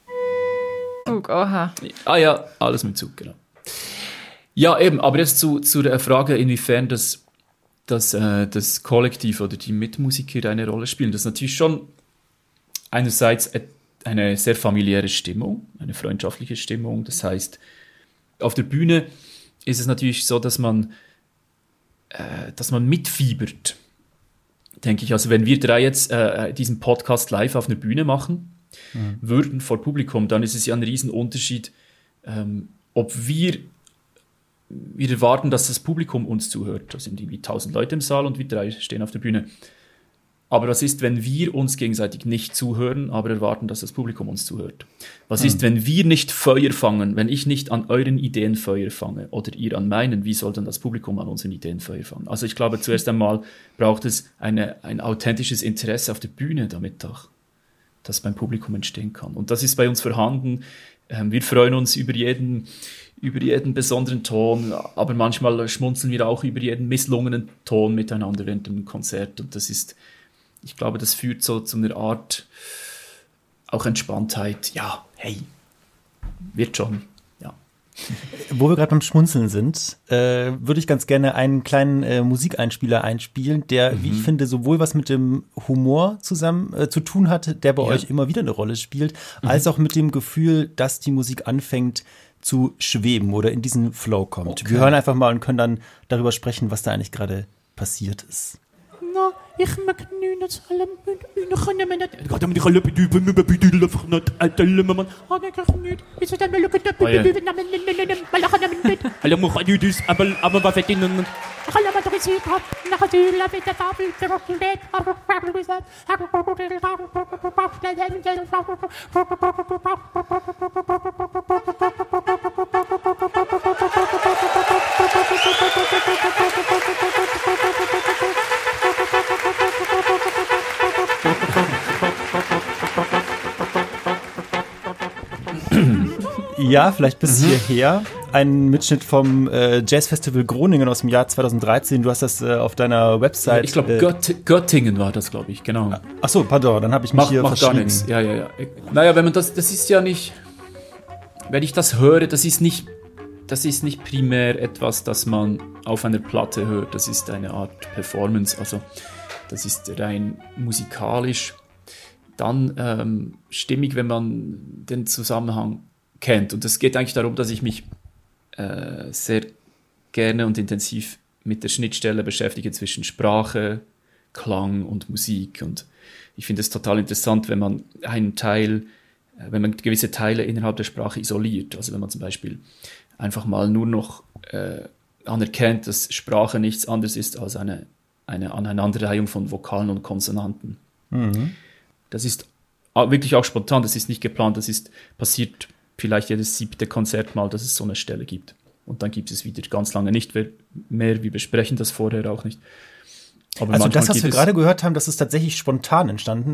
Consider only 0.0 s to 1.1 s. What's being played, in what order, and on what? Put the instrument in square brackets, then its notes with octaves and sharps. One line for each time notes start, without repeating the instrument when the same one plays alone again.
[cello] B4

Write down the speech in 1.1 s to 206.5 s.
Zug, oha. Ah ja, alles mit Zug, genau. Ja, eben, aber jetzt zu, zu der Frage, inwiefern das, das, äh, das Kollektiv oder die Mitmusiker eine Rolle spielen. Das ist natürlich schon einerseits eine sehr familiäre Stimmung, eine freundschaftliche Stimmung. Das heißt, auf der Bühne ist es natürlich so, dass man, äh, dass man mitfiebert, denke ich. Also wenn wir drei jetzt äh, diesen Podcast live auf einer Bühne machen würden vor Publikum, dann ist es ja ein Riesenunterschied, ähm, ob wir, wir erwarten, dass das Publikum uns zuhört. Da sind irgendwie tausend Leute im Saal und wir drei stehen auf der Bühne. Aber was ist, wenn wir uns gegenseitig nicht zuhören, aber erwarten, dass das Publikum uns zuhört? Was ist, wenn wir nicht Feuer fangen, wenn ich nicht an euren Ideen Feuer fange oder ihr an meinen, wie soll dann das Publikum an unseren Ideen Feuer fangen? Also ich glaube, zuerst einmal braucht es eine, ein authentisches Interesse auf der Bühne, damit auch das beim Publikum entstehen kann. Und das ist bei uns vorhanden. Ähm, Wir freuen uns über jeden, über jeden besonderen Ton, aber manchmal schmunzeln wir auch über jeden misslungenen Ton miteinander während dem Konzert. Und das ist, ich glaube, das führt so zu einer Art auch Entspanntheit. Ja, hey, wird schon. Ja. Wo wir gerade beim Schmunzeln sind, äh, würde ich ganz gerne einen kleinen äh, Musikeinspieler einspielen, der, wie ich finde, sowohl was mit dem Humor zusammen äh, zu tun hat, der bei Ja. euch immer wieder eine Rolle spielt, als auch mit dem Gefühl, dass die Musik anfängt zu schweben oder in diesen Flow kommt. Okay. Wir hören einfach mal und können dann darüber sprechen, was da eigentlich gerade passiert ist. Ich mag nu dat ze allemaal hun genomen die die Ja, vielleicht bis hierher. Ein Mitschnitt vom äh, Jazzfestival Groningen aus dem Jahr 2013. Du hast das äh, auf deiner Website. Ich glaube, äh, Gött Göttingen war das, glaube ich, genau. Ach so, pardon, dann habe ich mich Macht, hier macht gar nichts. Ja, ja, ja. Naja, wenn man das, das ist ja nicht, wenn ich das höre, das ist nicht, das ist nicht primär etwas, das man auf einer Platte hört. Das ist eine Art Performance. Also, das ist rein musikalisch. Dann ähm, stimmig, wenn man den Zusammenhang kennt. Und es geht eigentlich darum, dass ich mich äh, sehr gerne und intensiv mit der Schnittstelle beschäftige zwischen Sprache, Klang und Musik. Und ich finde es total interessant, wenn man einen Teil, äh, wenn man gewisse Teile innerhalb der Sprache isoliert. Also wenn man zum Beispiel einfach mal nur noch äh, anerkennt, dass Sprache nichts anderes ist als eine, eine Aneinanderreihung von Vokalen und Konsonanten. Das ist wirklich auch spontan, das ist nicht geplant, das ist passiert vielleicht jedes siebte Konzert mal, dass es so eine Stelle gibt. Und dann gibt es wieder ganz lange nicht mehr. Wir besprechen das vorher auch nicht. Aber Also das, was wir gerade gehört haben, das ist tatsächlich spontan entstanden.